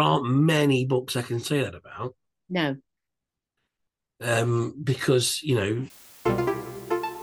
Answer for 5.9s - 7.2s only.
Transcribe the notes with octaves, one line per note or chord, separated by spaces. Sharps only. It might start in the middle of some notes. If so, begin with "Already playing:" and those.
C2 B2 G3 F4 A4
F4
E4 G4
F4 A4
A5